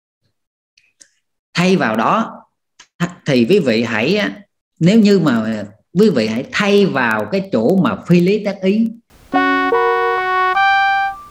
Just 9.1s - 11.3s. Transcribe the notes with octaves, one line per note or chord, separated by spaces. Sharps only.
C#4 F#4 F#5
F#4 A#4 B5
C#6
G5 D6